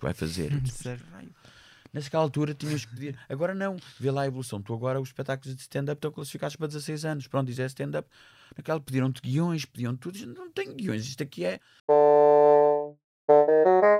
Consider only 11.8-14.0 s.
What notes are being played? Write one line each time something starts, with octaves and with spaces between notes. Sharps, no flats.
D3
D3
D#3
F#3
G#3